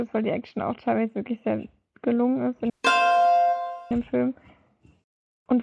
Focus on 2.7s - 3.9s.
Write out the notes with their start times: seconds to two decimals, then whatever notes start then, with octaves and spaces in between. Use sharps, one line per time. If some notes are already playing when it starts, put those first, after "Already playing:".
2.84 C5 F5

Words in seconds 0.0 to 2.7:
ist, weil die Action auch teilweise wirklich sehr gelungen ist in